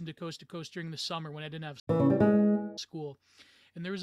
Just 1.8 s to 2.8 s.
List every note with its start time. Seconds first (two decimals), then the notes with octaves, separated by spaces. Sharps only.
1.89 E3
2.00 C#3
2.10 G3
2.20 G#3